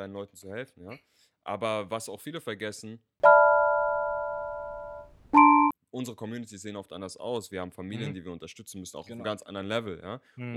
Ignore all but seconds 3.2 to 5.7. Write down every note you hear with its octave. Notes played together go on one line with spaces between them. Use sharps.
D5 E5 A5 B5 F6
D4 A5 A#5 C6 D7